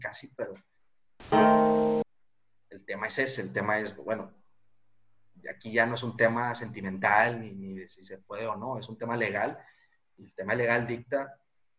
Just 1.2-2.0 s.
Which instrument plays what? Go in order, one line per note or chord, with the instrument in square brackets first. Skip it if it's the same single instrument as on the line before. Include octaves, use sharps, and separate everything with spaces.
[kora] D#3 A3 C4 A#4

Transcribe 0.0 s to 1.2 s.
casi, pero